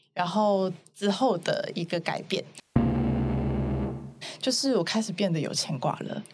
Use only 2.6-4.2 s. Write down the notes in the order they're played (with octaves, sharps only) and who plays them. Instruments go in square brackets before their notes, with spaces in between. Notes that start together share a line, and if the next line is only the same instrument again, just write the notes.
[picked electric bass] C#2 C3 A#3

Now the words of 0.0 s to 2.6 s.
然后之后的一个改变，